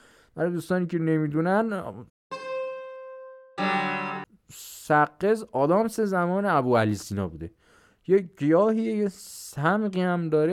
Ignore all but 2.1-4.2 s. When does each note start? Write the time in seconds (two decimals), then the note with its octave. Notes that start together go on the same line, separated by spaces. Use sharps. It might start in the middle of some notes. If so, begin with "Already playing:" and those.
2.31 C5
3.58 D3 F#3 G3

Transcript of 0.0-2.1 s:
برای دوستانی که نمی‌دونن